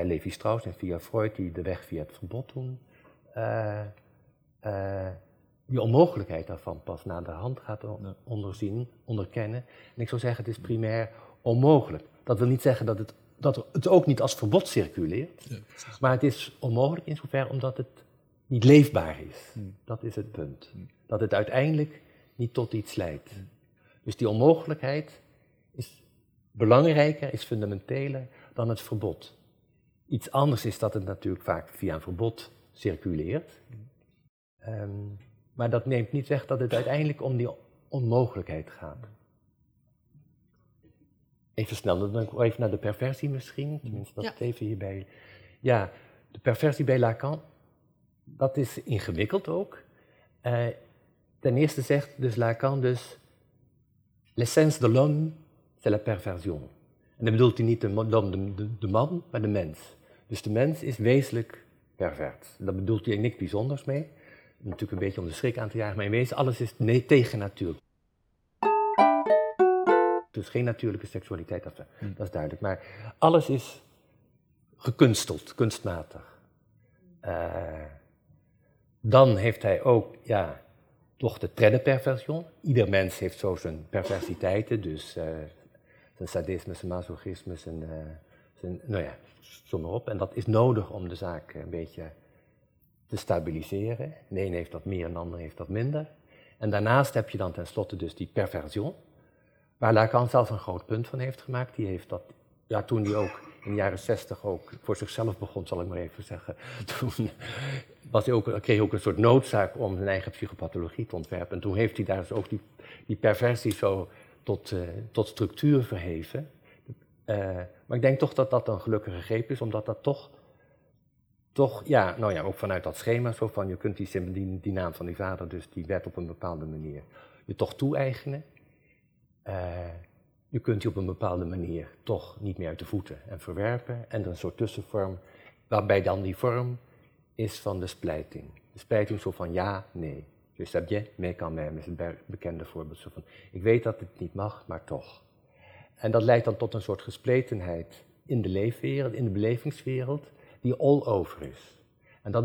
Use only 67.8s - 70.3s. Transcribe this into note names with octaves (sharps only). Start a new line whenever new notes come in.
G#4 A5
D4 E5 G5 B5
A4 D#5
F#4
F4 A4 B4